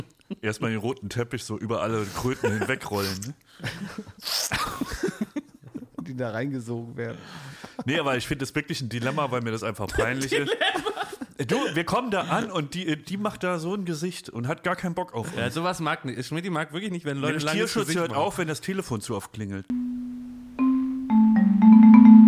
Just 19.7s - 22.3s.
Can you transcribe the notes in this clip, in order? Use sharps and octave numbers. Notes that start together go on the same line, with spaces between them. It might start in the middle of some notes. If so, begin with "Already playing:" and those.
Already playing: B3
C4
A3
G3
A3
B3
A3
B3
A3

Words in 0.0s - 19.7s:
Erstmal den roten Teppich so über alle Kröten hinwegrollen. Ne? Die da reingesogen werden. Nee, aber ich finde das wirklich ein Dilemma, weil mir das einfach peinlich ist. Du, wir kommen da an und die, die macht da so ein Gesicht und hat gar keinen Bock auf uns. Ja, sowas mag nicht. Schmidt mag wirklich nicht, wenn Leute Nämlich langes Tierschutz Gesicht hört machen. auf, wenn das Telefon zu oft klingelt.